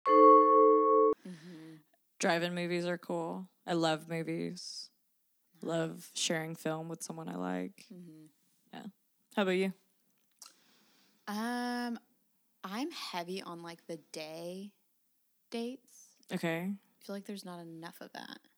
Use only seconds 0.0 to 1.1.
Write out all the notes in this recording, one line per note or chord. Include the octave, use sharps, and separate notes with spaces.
D#4 A4 C5 C#6